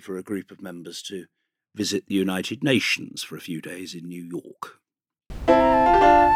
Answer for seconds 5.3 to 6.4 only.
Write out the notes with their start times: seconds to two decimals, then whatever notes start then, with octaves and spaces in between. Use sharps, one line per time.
5.48 C4 E4 A5
5.60 A#5
5.73 A5
5.86 F4
5.94 G4
6.01 D4 F4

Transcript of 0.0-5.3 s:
for a group of members to visit the United Nations for a few days in New York.